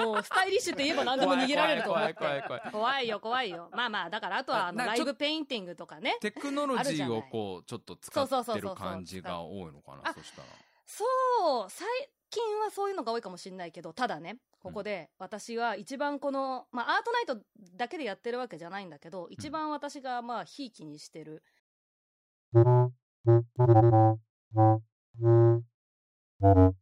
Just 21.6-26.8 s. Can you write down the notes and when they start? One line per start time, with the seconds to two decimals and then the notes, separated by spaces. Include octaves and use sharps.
22.55 A#2
22.64 B2
23.27 A#2
23.59 B2
23.67 A#2
23.74 A2
23.82 A#2
23.91 A2
24.54 A2
25.17 A#2
26.43 G2
26.54 F#2